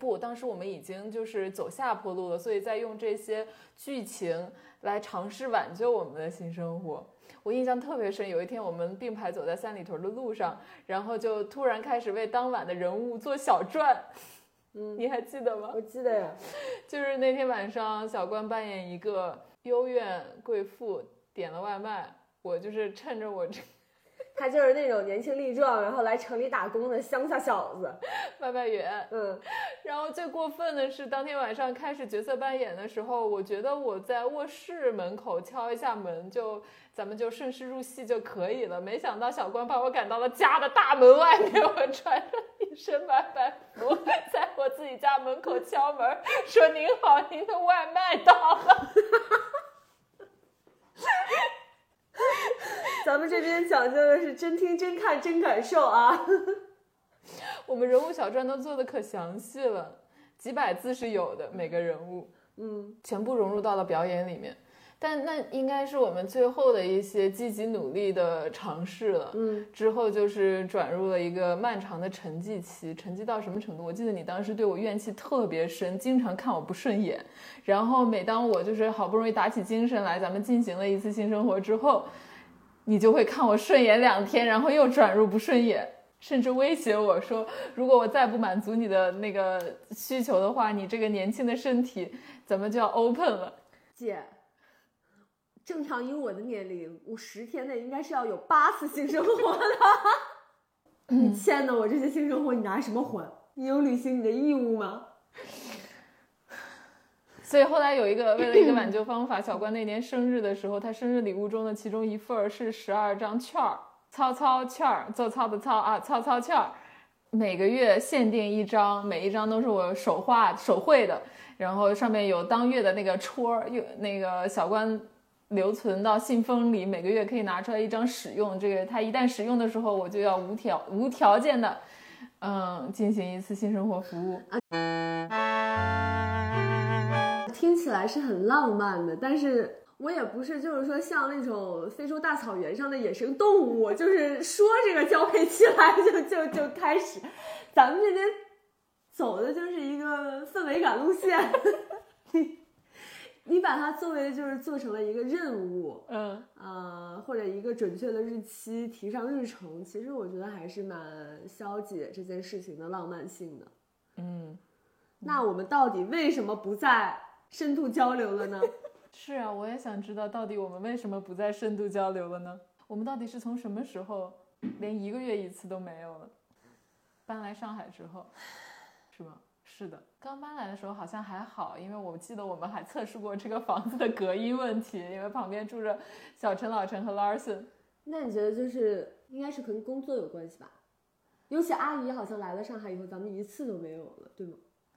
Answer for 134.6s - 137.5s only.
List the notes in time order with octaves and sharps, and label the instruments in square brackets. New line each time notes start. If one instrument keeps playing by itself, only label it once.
[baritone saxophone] E3
[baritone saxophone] A3 [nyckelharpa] C#5 E5
[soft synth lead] F#2 [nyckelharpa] F5
[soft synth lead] A#2 [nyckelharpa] G4
[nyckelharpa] D5 G#5